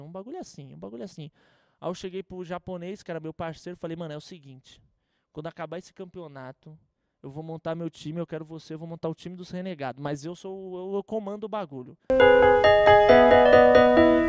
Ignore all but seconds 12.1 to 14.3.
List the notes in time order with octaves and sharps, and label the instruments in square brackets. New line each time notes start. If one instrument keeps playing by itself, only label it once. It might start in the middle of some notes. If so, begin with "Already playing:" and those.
Already playing: [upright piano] C4
[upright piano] G#4 [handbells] B4
[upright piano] G#4
[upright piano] G#4 [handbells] D#5
[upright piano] G#4 [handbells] D#5
[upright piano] B3 [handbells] E5
[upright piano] B3 [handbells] D#5
[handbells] D5
[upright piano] B3 [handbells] D#5
[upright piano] B3 [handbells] D#5
[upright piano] E4 [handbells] D#5